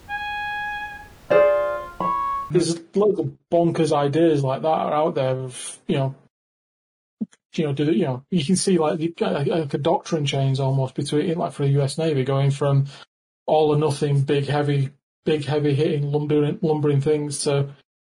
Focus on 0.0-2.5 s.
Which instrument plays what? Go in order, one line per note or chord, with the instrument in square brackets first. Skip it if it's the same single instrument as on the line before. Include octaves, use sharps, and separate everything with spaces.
[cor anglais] G#5
[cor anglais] F4 [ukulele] G#4 C5 D5
[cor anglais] C#5 [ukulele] B5